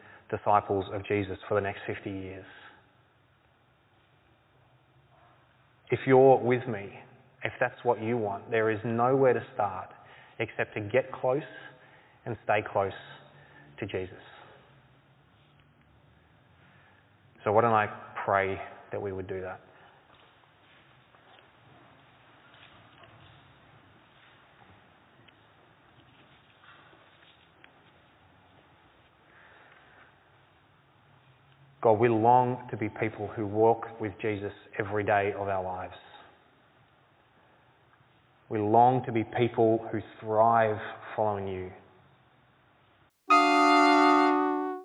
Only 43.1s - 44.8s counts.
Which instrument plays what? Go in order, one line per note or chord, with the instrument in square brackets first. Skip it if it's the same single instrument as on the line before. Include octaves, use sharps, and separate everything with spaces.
[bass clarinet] D4 [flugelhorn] F#4 [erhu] F5 [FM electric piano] D#6